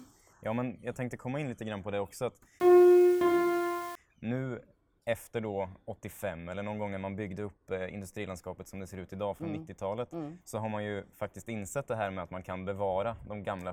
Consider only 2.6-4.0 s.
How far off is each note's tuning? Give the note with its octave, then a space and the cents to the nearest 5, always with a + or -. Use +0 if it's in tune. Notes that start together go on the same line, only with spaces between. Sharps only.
F4 +35
F4 -10